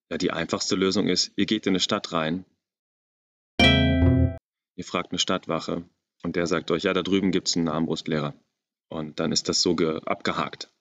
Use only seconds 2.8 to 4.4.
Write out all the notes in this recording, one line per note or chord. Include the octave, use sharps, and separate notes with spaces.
E2 C#3 G#3 A#3 C4 E5 G5
F2 B2